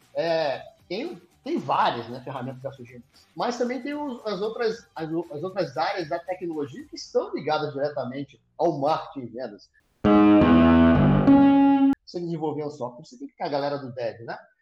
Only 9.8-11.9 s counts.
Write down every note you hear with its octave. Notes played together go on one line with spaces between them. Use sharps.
G#2
E2
G1
C#4